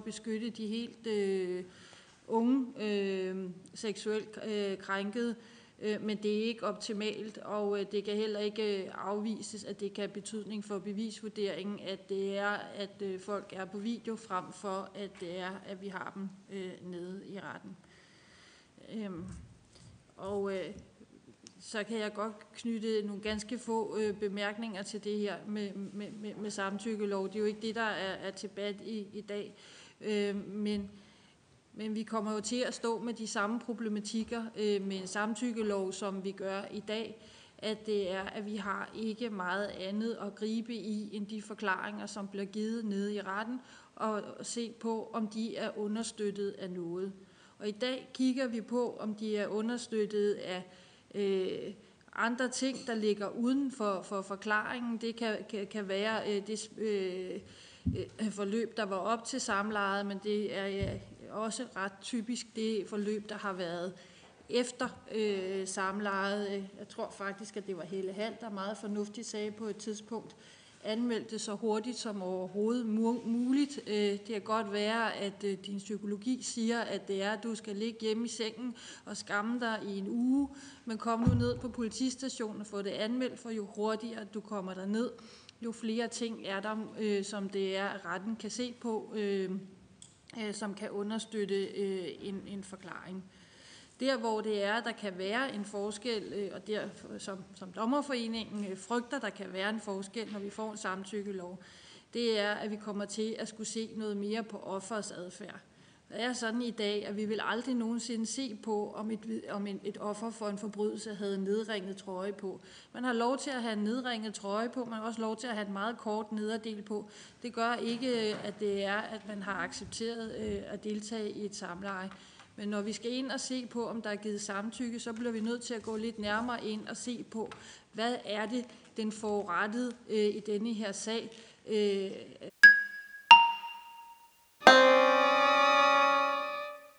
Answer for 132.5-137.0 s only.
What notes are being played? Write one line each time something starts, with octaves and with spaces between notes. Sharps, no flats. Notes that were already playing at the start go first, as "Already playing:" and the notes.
G#6
A#5
C4 C#4 D5 D#6